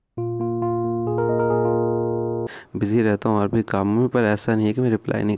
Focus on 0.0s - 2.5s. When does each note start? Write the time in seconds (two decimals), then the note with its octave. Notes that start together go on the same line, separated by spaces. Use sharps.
0.17 A#2 F4
0.40 A#3 F4
0.62 A#2 F4
0.84 A#3
1.06 A#2 G#4
1.18 A#4
1.29 A#3 D#5
1.39 A#4
1.50 A#2 G#4
1.65 F4
1.73 A#3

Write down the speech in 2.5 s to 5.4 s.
बिज़ी रहता हूँ और भी कामों में, पर ऐसा नहीं है कि मैं रिप्लाई नहीं